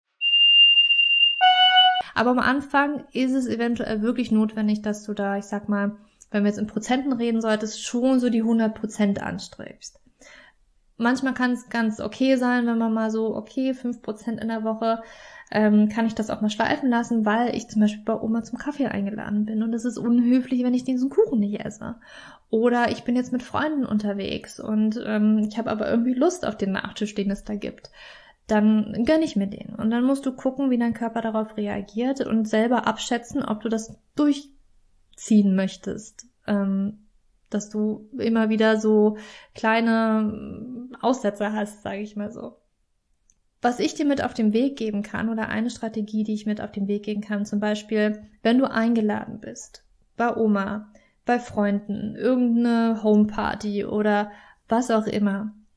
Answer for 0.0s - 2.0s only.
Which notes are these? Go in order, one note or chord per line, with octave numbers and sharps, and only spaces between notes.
F7
F#5 F#7